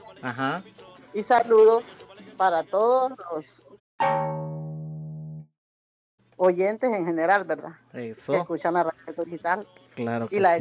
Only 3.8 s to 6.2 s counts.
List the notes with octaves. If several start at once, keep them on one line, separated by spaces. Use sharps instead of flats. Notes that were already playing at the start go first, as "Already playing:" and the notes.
D#2 C#5 G5 A5 A#5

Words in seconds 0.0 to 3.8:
Ajá. Y saludos para todos los